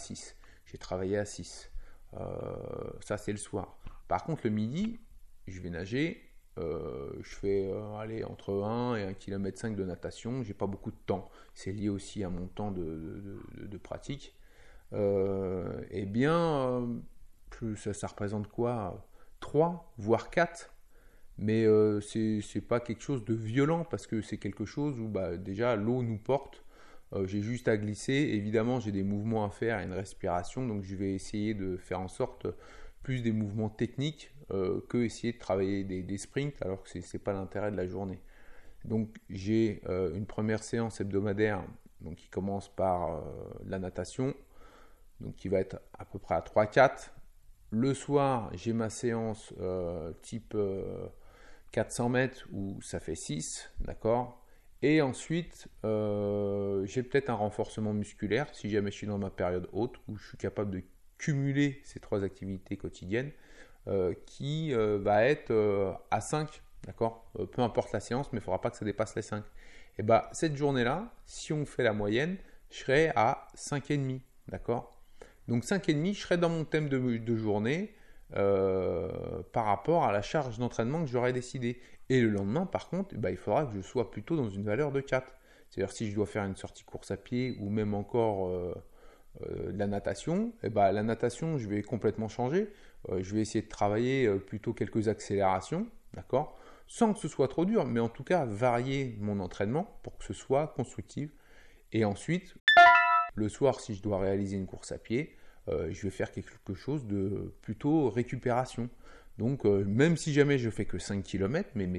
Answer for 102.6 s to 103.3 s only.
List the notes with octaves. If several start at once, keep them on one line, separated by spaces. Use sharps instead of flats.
A6
F5
B5
E6